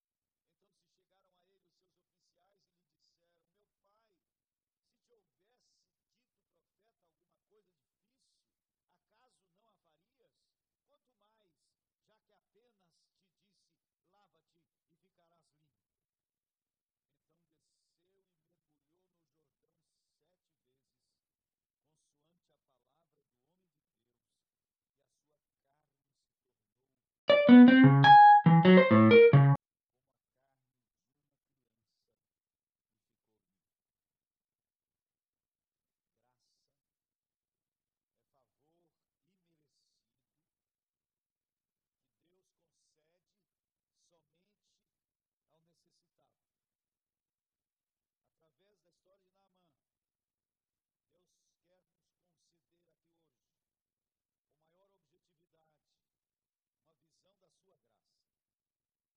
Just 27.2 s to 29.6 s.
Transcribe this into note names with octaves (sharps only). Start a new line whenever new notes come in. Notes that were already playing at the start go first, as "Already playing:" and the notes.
D5
B3
C4
C#3
G#5
E3
F#3
C5
A2
A#4
C#3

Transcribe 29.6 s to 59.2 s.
como a carne de uma criança e ficou limpa. Graça é favor imerecido que Deus concede somente ao necessitado. Através da história de Naamã, Deus quer nos conceder aqui hoje, com maior objetividade, uma visão da sua graça.